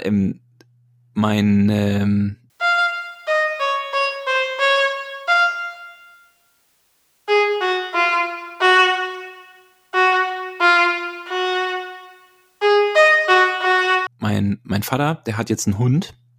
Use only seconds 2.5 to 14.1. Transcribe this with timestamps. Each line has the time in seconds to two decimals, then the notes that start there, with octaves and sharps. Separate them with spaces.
2.61 F5
3.28 D#5
3.60 C#5
3.94 C#5
4.27 C5
4.60 C#5
5.28 F5
7.28 G#4
7.61 F#4
7.95 F4
8.61 F#4
9.94 F#4
10.61 F4
11.29 F#4
12.62 G#4
12.95 D#5
13.29 F#4
13.62 F#4